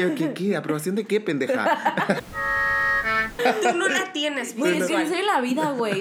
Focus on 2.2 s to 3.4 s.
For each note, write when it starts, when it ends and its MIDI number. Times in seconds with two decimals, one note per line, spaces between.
2.34 2.98 69
2.34 2.98 73
2.34 2.98 75
3.03 3.23 57